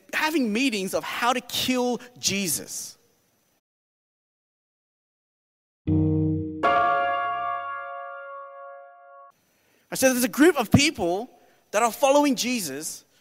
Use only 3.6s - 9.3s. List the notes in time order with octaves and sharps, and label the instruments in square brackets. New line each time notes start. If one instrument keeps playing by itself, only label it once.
[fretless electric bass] F#2 [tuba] D#3
[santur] C#5 F5 D6